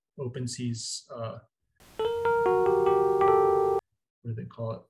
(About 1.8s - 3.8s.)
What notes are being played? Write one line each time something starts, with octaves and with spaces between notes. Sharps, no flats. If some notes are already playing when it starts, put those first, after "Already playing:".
A4
A#4
A#4
F#4
G4
G4
G4
A4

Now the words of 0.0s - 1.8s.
OpenSea's uh,